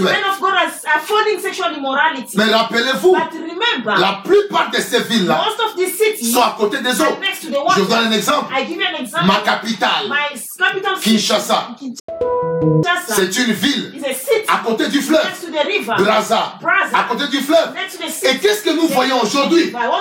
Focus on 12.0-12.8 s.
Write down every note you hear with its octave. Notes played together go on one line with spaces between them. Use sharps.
E5
B4
E3
D#3